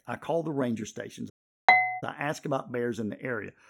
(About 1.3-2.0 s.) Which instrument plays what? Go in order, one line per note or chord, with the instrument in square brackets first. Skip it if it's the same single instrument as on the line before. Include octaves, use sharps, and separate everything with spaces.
[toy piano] F#5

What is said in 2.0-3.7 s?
I ask about bears in the area.